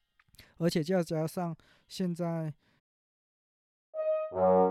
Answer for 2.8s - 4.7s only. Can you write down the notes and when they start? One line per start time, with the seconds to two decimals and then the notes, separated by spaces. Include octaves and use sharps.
3.96 D#5
4.33 F#2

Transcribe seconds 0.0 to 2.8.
而且再加上现在